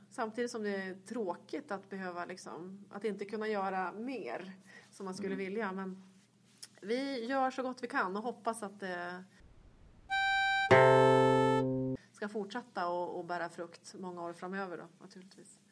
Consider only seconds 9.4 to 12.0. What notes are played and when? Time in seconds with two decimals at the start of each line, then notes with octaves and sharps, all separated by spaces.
10.11 G5
10.71 C3 A4